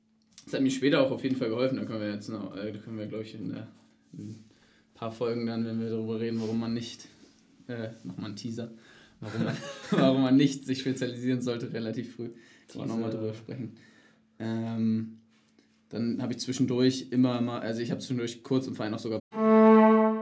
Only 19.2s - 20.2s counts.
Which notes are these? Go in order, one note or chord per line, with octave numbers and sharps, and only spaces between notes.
A3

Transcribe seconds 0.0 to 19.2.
es hat mir später auch auf jeden Fall geholfen. Da können wir jetzt noch, äh, da können wir, glaube ich, in, der, in ein paar Folgen dann, wenn wir darüber reden, warum man nicht äh, nochmal ein Teaser, warum man, warum man nicht sich spezialisieren sollte, relativ früh. Kann man nochmal drüber sprechen. Ähm, dann habe ich zwischendurch immer mal, also ich habe zwischendurch kurz im Verein auch sogar